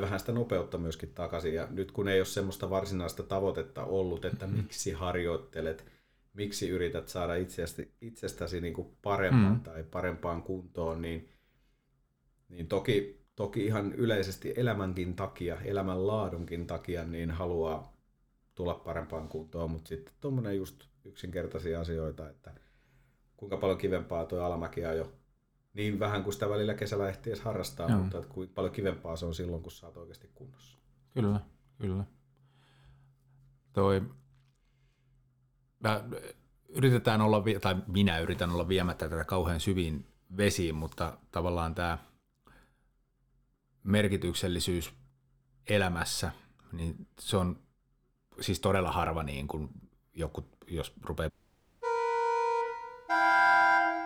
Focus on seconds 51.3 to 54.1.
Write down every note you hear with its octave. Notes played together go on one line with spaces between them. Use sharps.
A#4 B4
E4 F5 G5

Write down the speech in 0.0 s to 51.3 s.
vähän sitä nopeutta myöskin takaisin. Ja nyt kun ei ole semmoista varsinaista tavoitetta ollut, että mm-hmm. miksi harjoittelet, miksi yrität saada itsestäsi, itsestäsi niin kuin paremman mm. tai parempaan kuntoon, niin, niin toki, toki ihan yleisesti elämänkin takia, elämänlaadunkin takia, niin haluaa tulla parempaan kuntoon, mutta sitten tuommoinen just yksinkertaisia asioita, että kuinka paljon kivempaa tuo alamäki jo niin vähän kuin sitä välillä kesällä ehtii edes harrastaa, Joo. mutta että kuinka paljon kivempaa se on silloin, kun sä oot oikeasti kunnossa. Kyllä, kyllä. Toi, mä yritetään olla, tai minä yritän olla viemättä tätä kauhean syviin vesiin, mutta tavallaan tämä merkityksellisyys elämässä, niin se on siis todella harva niin kuin joku, jos rupeaa